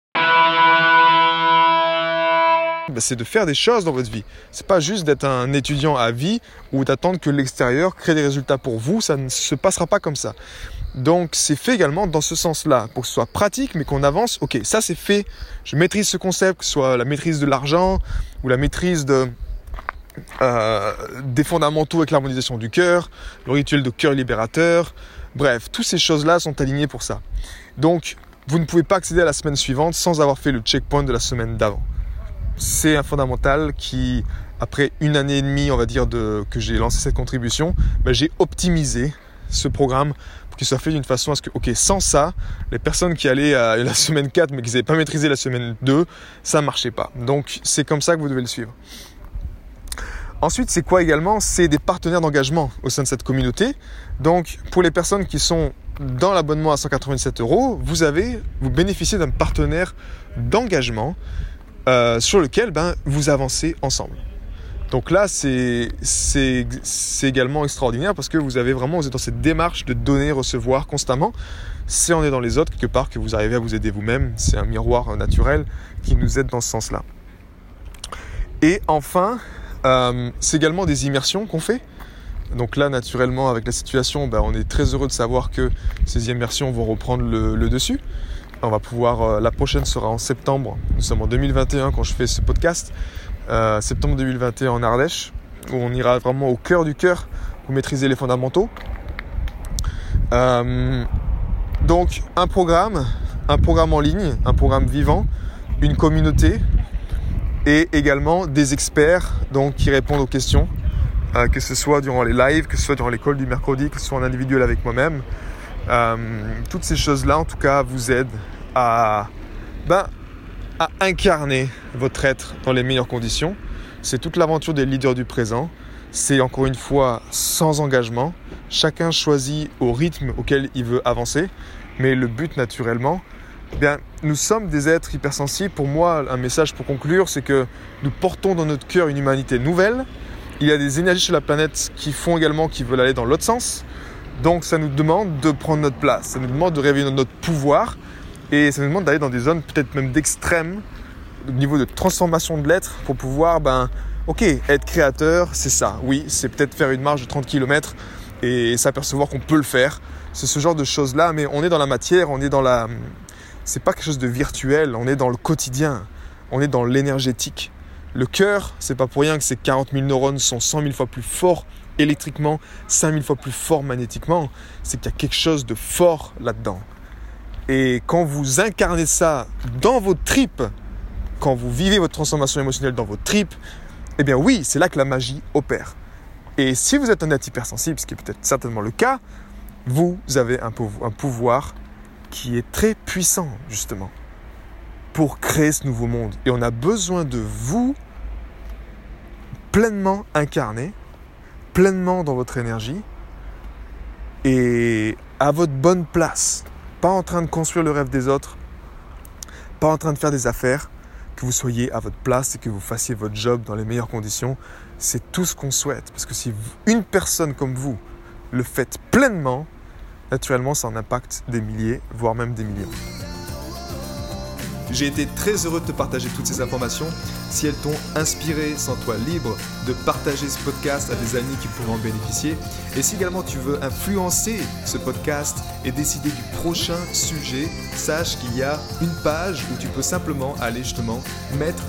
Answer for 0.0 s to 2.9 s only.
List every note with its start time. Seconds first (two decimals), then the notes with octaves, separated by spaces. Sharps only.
0.16 E4 B4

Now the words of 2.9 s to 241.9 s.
bah, c'est de faire des choses dans votre vie. C'est pas juste d'être un étudiant à vie ou d'attendre que l'extérieur crée des résultats pour vous. Ça ne se passera pas comme ça. Donc, c'est fait également dans ce sens-là, pour que ce soit pratique, mais qu'on avance. Ok, ça c'est fait. Je maîtrise ce concept, que ce soit la maîtrise de l'argent ou la maîtrise de, euh, des fondamentaux avec l'harmonisation du cœur, le rituel de cœur libérateur. Bref, toutes ces choses-là sont alignées pour ça. Donc, vous ne pouvez pas accéder à la semaine suivante sans avoir fait le checkpoint de la semaine d'avant. C'est un fondamental qui, après une année et demie, on va dire, que j'ai lancé cette contribution, ben, j'ai optimisé ce programme pour qu'il soit fait d'une façon à ce que, ok, sans ça, les personnes qui allaient à la semaine 4 mais qui n'avaient pas maîtrisé la semaine 2, ça ne marchait pas. Donc c'est comme ça que vous devez le suivre. Ensuite, c'est quoi également? C'est des partenaires d'engagement au sein de cette communauté. Donc, pour les personnes qui sont dans l'abonnement à 187 euros, vous avez, vous bénéficiez d'un partenaire d'engagement euh, sur lequel ben, vous avancez ensemble. Donc là, c'est également extraordinaire parce que vous avez vraiment, vous êtes dans cette démarche de donner, recevoir constamment. C'est est dans les autres quelque part que vous arrivez à vous aider vous-même. C'est un miroir naturel qui nous aide dans ce sens-là. Et enfin, euh, c'est également des immersions qu'on fait. Donc là, naturellement, avec la situation, bah, on est très heureux de savoir que ces immersions vont reprendre le, dessus. On va pouvoir, euh, la prochaine sera en septembre. Nous sommes en 2021 quand je fais ce podcast. Euh, septembre 2021 en Ardèche, où on ira vraiment au cœur du cœur pour maîtriser les fondamentaux. Euh, donc un programme, un programme en ligne, un programme vivant, une communauté et également des experts qui répondent aux questions euh, que ce soit durant les lives, que ce soit durant l'école du mercredi, que ce soit en individuel avec moi-même. Euh, toutes ces choses-là, en tout cas, vous aident à, ben, à incarner votre être dans les meilleures conditions. C'est toute l'aventure des leaders du présent. C'est encore une fois sans engagement. Chacun choisit au rythme auquel il veut avancer. Mais le but, naturellement, eh bien, nous sommes des êtres hypersensibles. Pour moi, un message pour conclure, c'est que nous portons dans notre cœur une humanité nouvelle, il y a des énergies sur la planète qui font également, qui veulent aller dans l'autre sens. Donc ça nous demande de prendre notre place, ça nous demande de réveiller notre pouvoir et ça nous demande d'aller dans des zones peut-être même d'extrême au niveau de transformation de l'être pour pouvoir, ben, ok, être créateur, c'est ça. Oui, c'est peut-être faire une marche de 30 km et s'apercevoir qu'on peut le faire. C'est ce genre de choses-là, mais on est dans la matière, on est dans la... C'est pas quelque chose de virtuel, on est dans le quotidien, on est dans l'énergétique. Le cœur, c'est pas pour rien que ces 40 000 neurones sont 100 000 fois plus forts électriquement, 5 000 fois plus forts magnétiquement. C'est qu'il y a quelque chose de fort là-dedans. Et quand vous incarnez ça dans vos tripes, quand vous vivez votre transformation émotionnelle dans vos tripes, eh bien oui, c'est là que la magie opère. Et si vous êtes un être hypersensible, ce qui est peut-être certainement le cas, vous avez un pouvoir qui est très puissant, justement, pour créer ce nouveau monde. Et on a besoin de vous pleinement incarné, pleinement dans votre énergie et à votre bonne place. Pas en train de construire le rêve des autres, pas en train de faire des affaires, que vous soyez à votre place et que vous fassiez votre job dans les meilleures conditions. C'est tout ce qu'on souhaite. Parce que si une personne comme vous le faites pleinement, naturellement, ça en impacte des milliers, voire même des millions. J'ai été très heureux de te partager toutes ces informations. Si elles t'ont inspiré, sens-toi libre de partager ce podcast à des amis qui pourront en bénéficier. Et si également tu veux influencer ce podcast et décider du prochain sujet, sache qu'il y a une page où tu peux simplement aller justement mettre